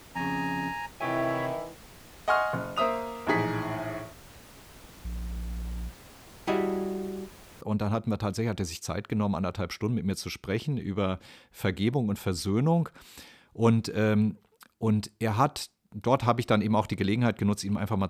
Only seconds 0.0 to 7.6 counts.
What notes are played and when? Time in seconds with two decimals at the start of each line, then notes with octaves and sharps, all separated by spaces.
0.15 F2 C#3 G#5 A#5
1.01 C3 D#3 E3 E4 G4 C#5 E5 G#5
2.28 D#5 F#5 G#5 C6 C#6 F6
2.53 F#1
2.77 A#3 C5 E5 D#6 F7
3.27 A#1 A2 E3 D#4 G#4 B6
5.04 A#1
6.47 G3 E4 F#4 G#4 D#5